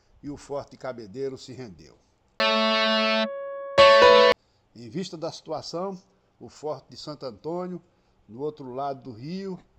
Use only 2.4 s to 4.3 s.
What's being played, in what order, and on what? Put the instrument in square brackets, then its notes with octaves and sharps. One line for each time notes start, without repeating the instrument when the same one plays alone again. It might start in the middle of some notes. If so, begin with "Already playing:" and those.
Already playing: [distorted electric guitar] A3 [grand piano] C#5
[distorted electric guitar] A3 [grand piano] C#5
[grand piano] B4